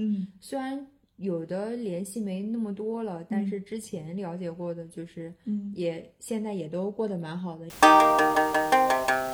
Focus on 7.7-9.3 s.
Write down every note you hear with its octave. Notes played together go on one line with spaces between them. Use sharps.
D#3 D#4 G4
A#3
D#3
D#3
D#3
C4
C3
C3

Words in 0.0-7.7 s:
嗯，虽然。有的联系没那么多了，但是之前了解过的，就是也现在也都过得蛮好的。